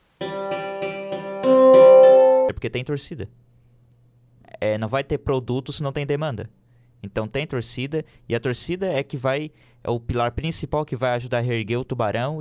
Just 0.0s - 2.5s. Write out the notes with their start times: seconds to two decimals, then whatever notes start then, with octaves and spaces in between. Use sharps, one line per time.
0.21 G3
0.51 G3
0.82 G3
1.12 G3
1.43 C4
1.74 G3
2.03 A4